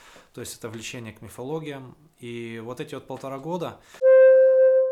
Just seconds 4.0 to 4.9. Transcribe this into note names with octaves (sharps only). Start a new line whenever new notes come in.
C5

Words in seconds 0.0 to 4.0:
то есть это влечение к мифологиям. И вот эти вот полтора года